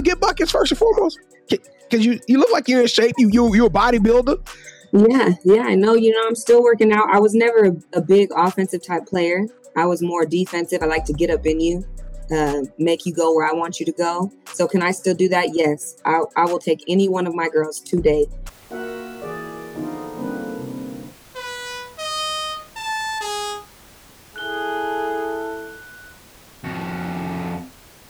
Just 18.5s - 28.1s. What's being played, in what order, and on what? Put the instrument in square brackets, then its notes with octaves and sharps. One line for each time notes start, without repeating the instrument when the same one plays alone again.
[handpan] A#3 F4 F#4 A#4 E5 F#5
E3 G#4 D5
D3 F3 B3 D#4 F4
D3 G3 A#3 C4 B4
C3
[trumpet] B4
D#5
A5
G#4
[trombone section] E4 A4 [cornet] G#4 [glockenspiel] F#6 G7
[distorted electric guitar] F2 F#4